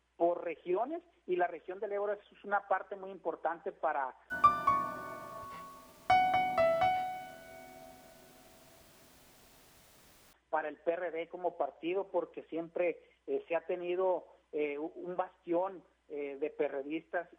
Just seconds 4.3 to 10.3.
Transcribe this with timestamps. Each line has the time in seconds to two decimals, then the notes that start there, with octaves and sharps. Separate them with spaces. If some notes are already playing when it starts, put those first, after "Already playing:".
Already playing: F#6
4.44 D6
4.67 C#6
6.10 F#5
6.34 F#5
6.58 E5
6.81 F#5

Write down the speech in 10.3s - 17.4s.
para el PRD como partido porque siempre eh, se ha tenido un bastión de perredistas